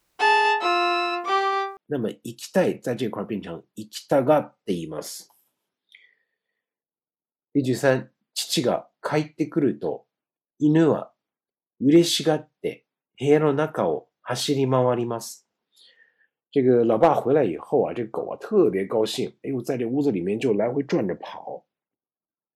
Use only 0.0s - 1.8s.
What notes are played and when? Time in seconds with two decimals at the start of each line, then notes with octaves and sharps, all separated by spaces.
0.19 G#4 A5
0.60 F4 E6
1.25 G4 D6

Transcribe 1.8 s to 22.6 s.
那么行きたい在这块变成行きたがっています。例句三、父が帰ってくると犬は嬉しがって部屋の中を走り回ります。这个老爸回来以后啊，这狗啊特别高兴，哎呦，在这屋子里面就来回转着跑。